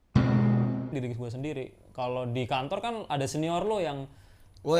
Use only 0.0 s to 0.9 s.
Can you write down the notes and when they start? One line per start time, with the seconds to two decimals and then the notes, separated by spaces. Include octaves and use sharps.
0.15 B2 G#3 B3 C4